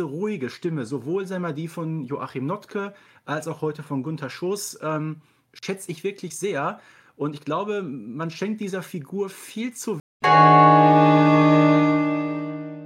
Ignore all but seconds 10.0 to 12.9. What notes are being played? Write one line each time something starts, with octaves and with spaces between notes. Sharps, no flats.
D#3 D4 F#4 G#4 C#5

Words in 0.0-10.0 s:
ruhige Stimme, sowohl sei mal die von Joachim Notke als auch heute von Gunther Schoß, ähm, schätze ich wirklich sehr. Und ich glaube, man schenkt dieser Figur viel zu